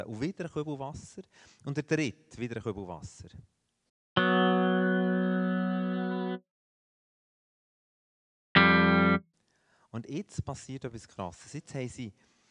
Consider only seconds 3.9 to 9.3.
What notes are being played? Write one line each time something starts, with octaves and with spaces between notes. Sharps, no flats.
F#3 B3
F2 G3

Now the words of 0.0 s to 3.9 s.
Und wieder ein Kübel Wasser. Und der dritte, wieder ein Kübel Wasser.